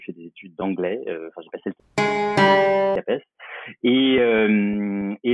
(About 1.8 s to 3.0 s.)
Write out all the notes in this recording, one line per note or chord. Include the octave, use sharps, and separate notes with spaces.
G#3
G3